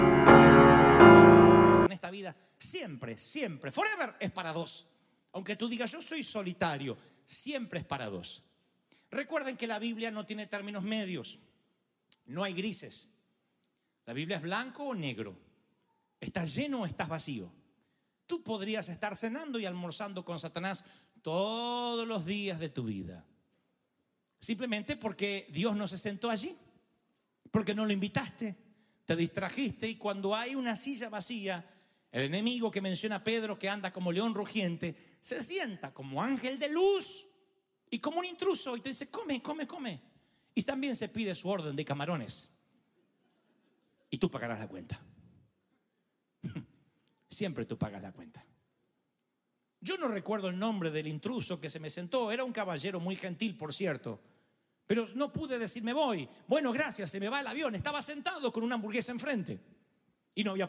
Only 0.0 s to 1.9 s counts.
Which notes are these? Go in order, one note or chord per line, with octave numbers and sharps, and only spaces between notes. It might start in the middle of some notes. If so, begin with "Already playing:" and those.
Already playing: D2 C#3 F#3 F4
E1 D#2 C#3 F4
A1 A2 E3 G3 F4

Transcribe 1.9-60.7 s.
en esta vida siempre, siempre, forever es para dos. Aunque tú digas yo soy solitario, siempre es para dos. Recuerden que la Biblia no tiene términos medios. No hay grises. La Biblia es blanco o negro. ¿Estás lleno o estás vacío? Tú podrías estar cenando y almorzando con Satanás todos los días de tu vida. Simplemente porque Dios no se sentó allí, porque no lo invitaste, te distrajiste y cuando hay una silla vacía, el enemigo que menciona Pedro que anda como león rugiente, se sienta como ángel de luz y como un intruso y te dice, come, come, come. Y también se pide su orden de camarones. Y tú pagarás la cuenta. Siempre tú pagas la cuenta. Yo no recuerdo el nombre del intruso que se me sentó. Era un caballero muy gentil, por cierto. Pero no pude decir, me voy. Bueno, gracias, se me va el avión. Estaba sentado con una hamburguesa enfrente. Y no había